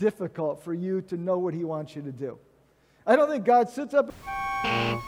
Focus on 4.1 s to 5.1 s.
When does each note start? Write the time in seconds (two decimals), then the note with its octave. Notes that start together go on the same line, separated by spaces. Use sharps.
4.27 G5 C#6
4.65 A#2 G#3 A#3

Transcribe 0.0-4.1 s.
difficult for you to know what He wants you to do. I don't think God sits up